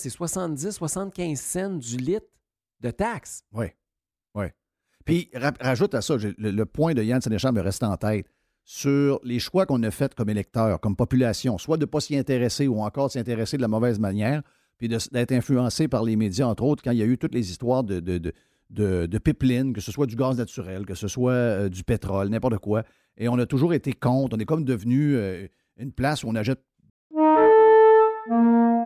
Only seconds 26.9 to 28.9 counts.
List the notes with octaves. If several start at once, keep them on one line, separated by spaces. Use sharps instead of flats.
D#4
A4
A#3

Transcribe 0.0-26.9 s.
C'est 70, 75 cents du litre de taxes. Oui. Oui. Puis, ra- rajoute à ça, le, le point de Yann Sénéchal me reste en tête sur les choix qu'on a faits comme électeurs, comme population, soit de ne pas s'y intéresser ou encore de s'y intéresser de la mauvaise manière, puis d'être influencé par les médias, entre autres, quand il y a eu toutes les histoires de, de, que ce soit du gaz naturel, que ce soit euh, du pétrole, n'importe quoi. Et on a toujours été contre. On est comme devenu euh, une place où on achète